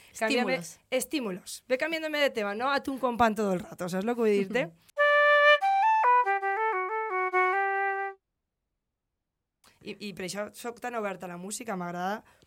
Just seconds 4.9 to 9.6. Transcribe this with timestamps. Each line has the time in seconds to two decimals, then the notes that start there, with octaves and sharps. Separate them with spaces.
4.97 D5
5.61 G5
5.83 A5
6.04 B4
6.25 G4
6.41 G4
6.57 A4
6.73 F#4
6.89 A4
7.10 F#4
7.32 F#4
7.53 G4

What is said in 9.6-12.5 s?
I, I per això sóc tan oberta a la música, m'agrada